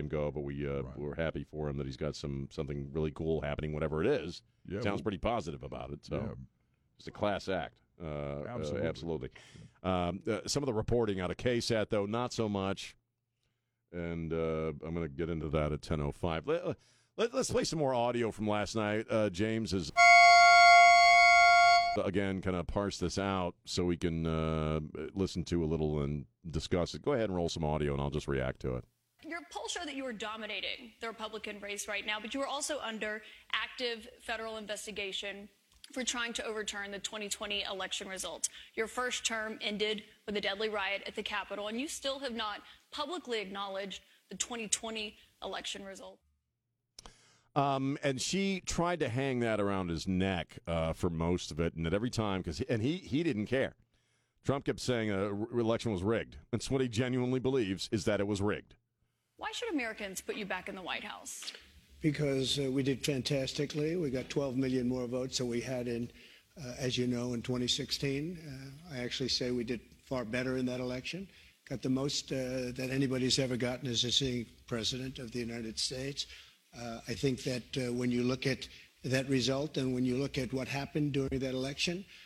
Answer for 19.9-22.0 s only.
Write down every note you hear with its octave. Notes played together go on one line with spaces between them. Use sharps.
F5 C#6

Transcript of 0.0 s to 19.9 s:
him go, but we uh, right. we're happy for him that he's got some something really cool happening, whatever it is. Yeah, Sounds well, pretty positive about it. So, yeah. just a class act. Uh, absolutely. Uh, absolutely. Um, uh, some of the reporting out of KSAT, though, not so much. And uh, I'm going to get into that at 10.05. Let, let, us play some more audio from last night. Uh, James has